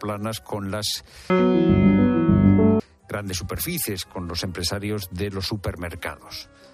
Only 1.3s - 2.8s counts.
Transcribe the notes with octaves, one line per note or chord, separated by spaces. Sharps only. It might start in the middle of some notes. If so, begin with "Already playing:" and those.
Already playing: F#3
B3
E3
G1
G2
B3
E3
G1
G2
A3